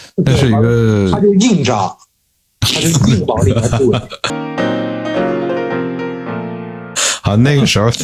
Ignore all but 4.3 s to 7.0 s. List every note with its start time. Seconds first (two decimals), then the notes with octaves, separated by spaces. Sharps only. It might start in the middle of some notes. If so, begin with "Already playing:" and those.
Already playing: D#3 A#3 C#4 A#4
4.58 A#2 F#3 C4 D#4
5.05 D#4
5.14 C#3 F#3 A#3 C#4 F4
5.28 F4
5.42 F4
5.49 C5
5.57 A#4
5.70 C3 F3 C4 A#4
5.99 A#4
6.26 A#2 F3 A3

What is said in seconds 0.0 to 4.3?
那是一个，他就硬扎。他就硬往里面怼。